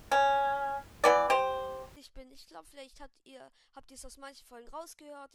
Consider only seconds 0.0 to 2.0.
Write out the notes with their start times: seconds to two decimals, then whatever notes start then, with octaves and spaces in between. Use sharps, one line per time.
0.11 C#4
1.04 E3 B3 D5
1.30 G4 C5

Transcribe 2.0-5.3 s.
ich bin. Ich glaube, vielleicht habt ihr habt ihr es aus manchen Folgen rausgehört.